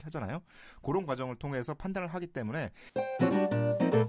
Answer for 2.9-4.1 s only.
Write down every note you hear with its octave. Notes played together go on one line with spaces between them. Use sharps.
C5 G5
E3 F3 C4 F#4 C#5
G3 D4 F#4 A5
A#2 D4
F3 A#3 C4 D#4
A#2 A3 A#3 A4 B4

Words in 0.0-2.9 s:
하잖아요. 그런 과정을 통해서 판단을 하기 때문에